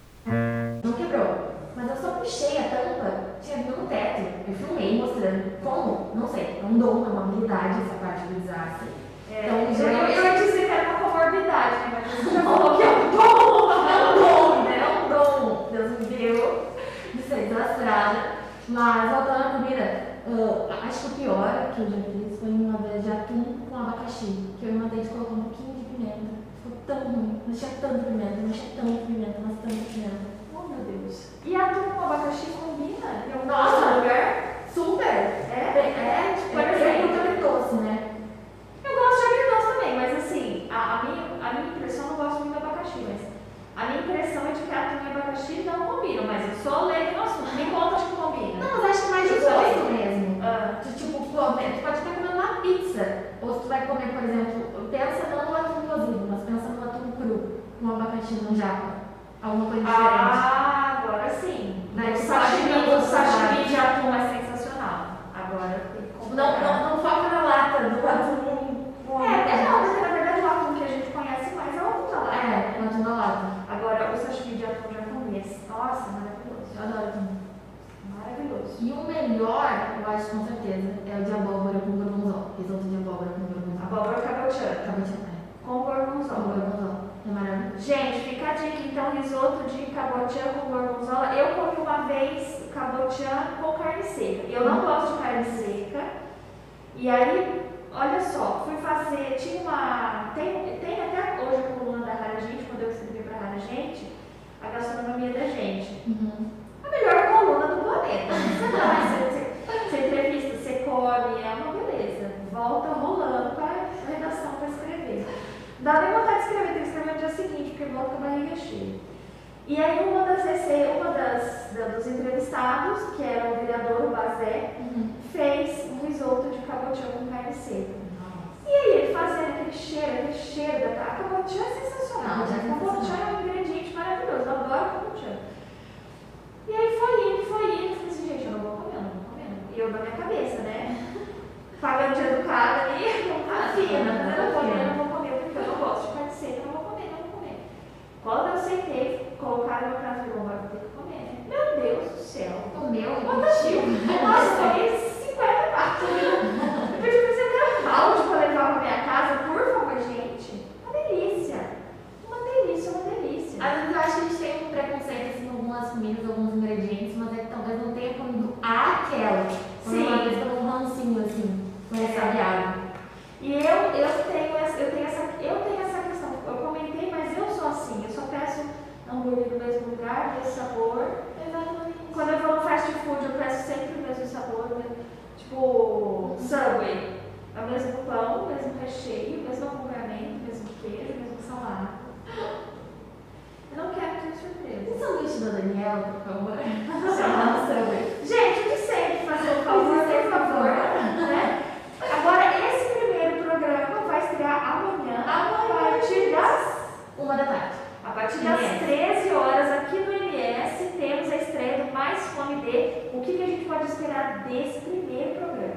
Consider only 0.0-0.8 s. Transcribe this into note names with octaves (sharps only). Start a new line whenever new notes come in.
A#2